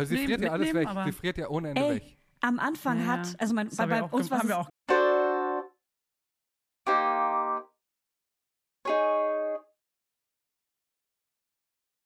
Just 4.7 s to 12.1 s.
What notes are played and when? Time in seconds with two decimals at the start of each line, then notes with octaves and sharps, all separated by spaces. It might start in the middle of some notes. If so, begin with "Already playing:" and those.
4.89 D4 F#4 A4 C5
6.87 A#3 D#4 G4 C5
8.85 D#4 G#4 C#5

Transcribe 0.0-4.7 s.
Also sie friert ja alles weg. Aber Sie friert ja ohne Ende Ey, weg. am Anfang Ja, hat, also mein, bei, haben wir bei auch uns war wir auch